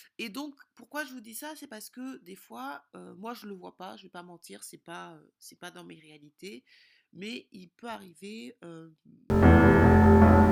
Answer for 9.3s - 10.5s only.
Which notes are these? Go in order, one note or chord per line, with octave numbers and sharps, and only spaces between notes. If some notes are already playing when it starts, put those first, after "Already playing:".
Already playing: F1
E2
F1
F1
F1
B1